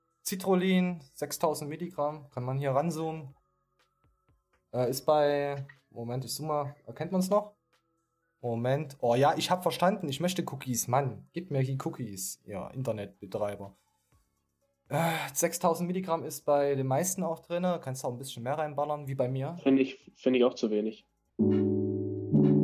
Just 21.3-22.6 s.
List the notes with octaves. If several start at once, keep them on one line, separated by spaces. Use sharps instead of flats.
G#2 G#3 D4 F#4
D3 G#3 C#4 F#4